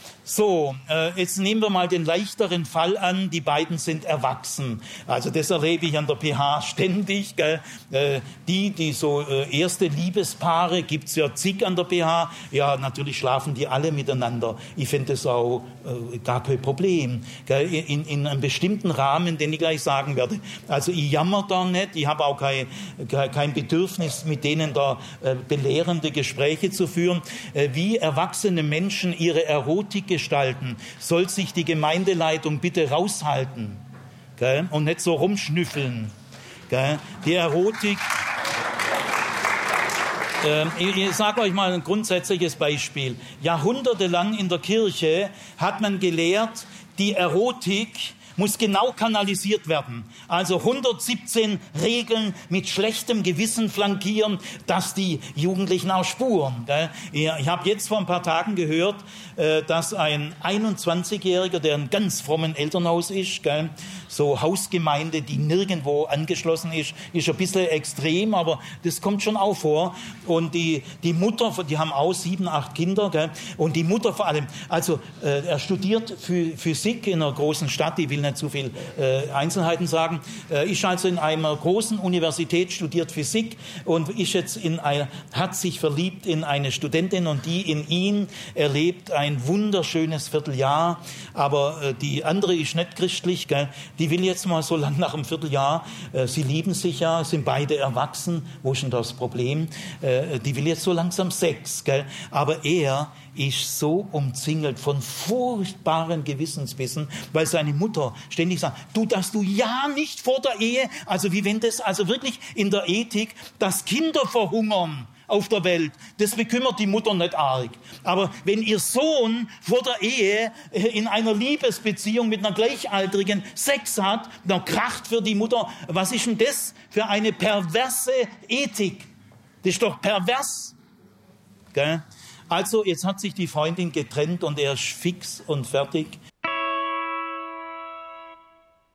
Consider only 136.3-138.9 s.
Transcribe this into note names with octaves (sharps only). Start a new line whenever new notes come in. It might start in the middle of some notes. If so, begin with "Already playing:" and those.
E4 C#5